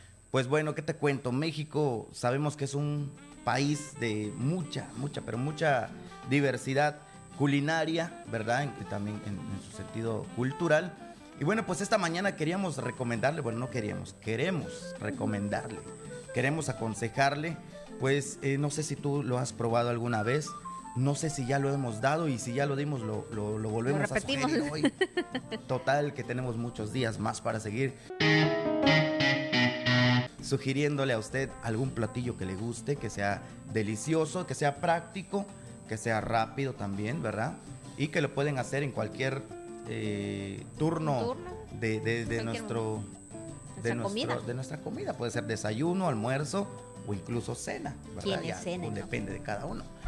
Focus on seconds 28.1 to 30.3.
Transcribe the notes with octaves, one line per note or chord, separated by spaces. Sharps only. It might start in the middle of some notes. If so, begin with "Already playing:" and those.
Already playing: F#4
D#3 G#4
E4
D#4
C#4
D#3 D#4
C#3
B2
B2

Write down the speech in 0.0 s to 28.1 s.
Pues bueno, ¿qué te cuento? México sabemos que es un país de mucha, mucha, pero mucha diversidad culinaria, ¿verdad? también en, su sentido cultural. Y bueno, pues esta mañana queríamos recomendarle, bueno, no queríamos, queremos recomendarle, queremos aconsejarle, pues eh, no sé si tú lo has probado alguna vez, no sé si ya lo hemos dado y si ya lo dimos, lo, lo, volvemos a sugerir hoy. Total, que tenemos muchos días más para seguir